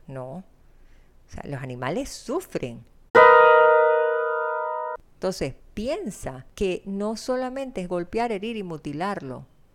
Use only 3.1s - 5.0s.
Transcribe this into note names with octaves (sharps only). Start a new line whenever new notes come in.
A#4 B4 D#5